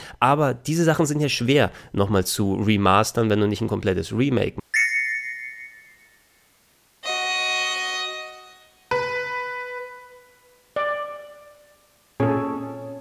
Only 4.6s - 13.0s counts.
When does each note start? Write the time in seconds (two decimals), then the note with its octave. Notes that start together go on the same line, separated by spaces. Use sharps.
4.74 A6 A#6 C7 C#7
7.04 F#4 D#5
8.91 B4
10.76 D5
12.20 A#2 C#4 G#4 A4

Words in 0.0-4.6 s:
Aber diese Sachen sind ja schwer nochmal zu remastern, wenn du nicht ein komplettes Remake